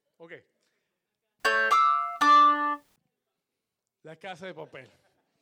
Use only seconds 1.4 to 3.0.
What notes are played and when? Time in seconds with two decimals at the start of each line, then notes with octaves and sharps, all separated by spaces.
1.45 A3 C#5 G6
1.71 F5 D6 E6
2.21 D4 D6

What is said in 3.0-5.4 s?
La casa de papel.